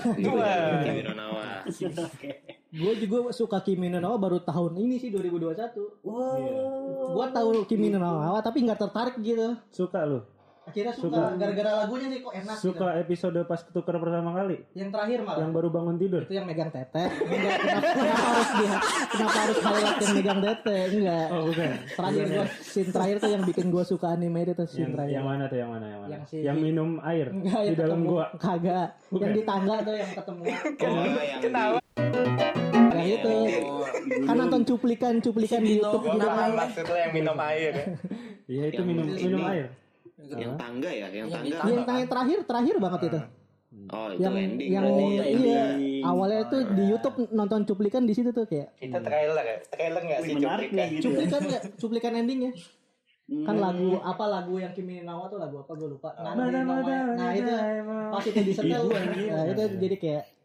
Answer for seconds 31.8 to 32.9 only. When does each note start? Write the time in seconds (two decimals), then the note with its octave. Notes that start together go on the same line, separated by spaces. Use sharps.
31.97 B2 D4
32.13 E2 B3
32.25 B2
32.38 D#4 F4 D5 E5 G5
32.55 E3 B3 C#5
32.72 D2 A#3 F#4 G#4 G#5